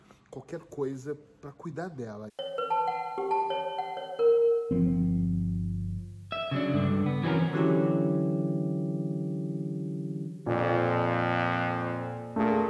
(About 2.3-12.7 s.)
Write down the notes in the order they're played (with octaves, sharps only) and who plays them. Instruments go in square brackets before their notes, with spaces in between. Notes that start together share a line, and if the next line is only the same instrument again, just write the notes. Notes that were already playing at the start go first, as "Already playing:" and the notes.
[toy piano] C#5
B4
A5
F#5
G4
A5
C#5
F#5
C#5
A#4
[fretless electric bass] G1 F3 C4
[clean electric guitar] E5
C#3 F#3 D4
C#2 G2 D3
B3
E3 F#3 C4 C#4 A#4
[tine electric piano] D3 E3 F#3 C#4 E4 G4
[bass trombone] F2 [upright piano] A#2
[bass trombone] A#2 [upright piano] A3 G#4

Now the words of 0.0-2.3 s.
Qualquer coisa para cuidar dela.